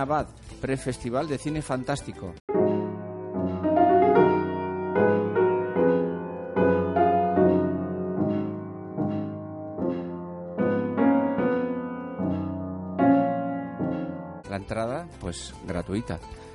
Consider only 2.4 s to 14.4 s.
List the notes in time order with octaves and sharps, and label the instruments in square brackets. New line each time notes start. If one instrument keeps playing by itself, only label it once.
[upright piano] G#4
G#2 F3 D#4 F#4
F#2 F3
D#4
F4
F#4
G#4
F#2 D#3 F#4 A#4
G#2 F3 G#4 B4
F#4 A#4
F2 F3 G#4 B4
F#2 F3 G#4 B4
F4 G#4
F#2 C#3 F3 D#4 F#4
G#2 D#3
G#2 D#3
F2 F3
G#2 F3 B3
A#3 C#4
F2 F3 B3
F#2 D#3
A#2 F3 C#4 F4
F2 D#3